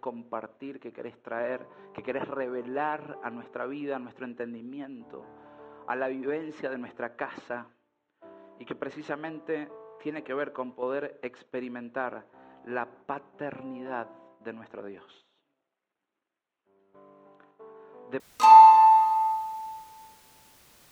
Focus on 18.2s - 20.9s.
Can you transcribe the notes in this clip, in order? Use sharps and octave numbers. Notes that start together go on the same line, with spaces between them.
A5 C6 D#6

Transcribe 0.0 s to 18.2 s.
compartir, que querés traer, que querés revelar a nuestra vida, a nuestro entendimiento, a la vivencia de nuestra casa, y que precisamente tiene que ver con poder experimentar la paternidad de nuestro Dios de